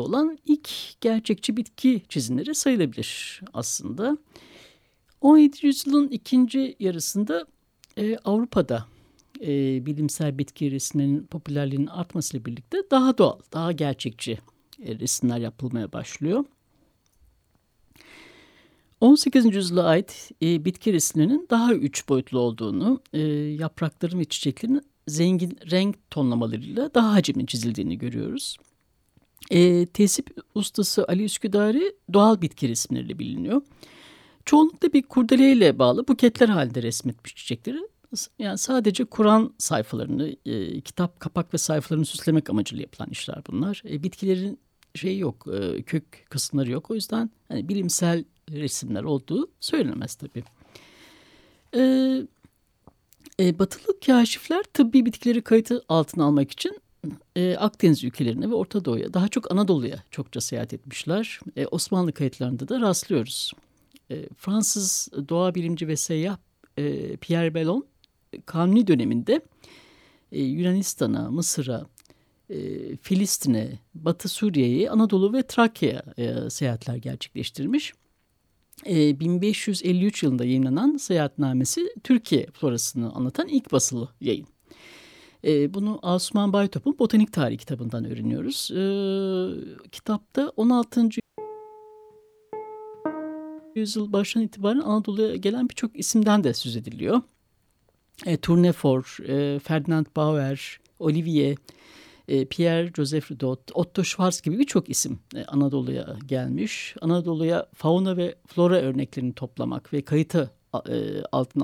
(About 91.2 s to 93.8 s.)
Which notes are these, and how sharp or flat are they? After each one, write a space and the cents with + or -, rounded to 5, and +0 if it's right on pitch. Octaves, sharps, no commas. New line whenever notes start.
A4 -40
A4 -30
D#4 +5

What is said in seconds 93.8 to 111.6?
yüzyıl başından itibaren Anadolu'ya gelen birçok isimden de söz ediliyor. E, Tournefort, e, Ferdinand Bauer, Olivier, e, Pierre Joseph Ridot, Otto Schwarz gibi birçok isim e, Anadolu'ya gelmiş. Anadolu'ya fauna ve flora örneklerini toplamak ve kayıtı e, altına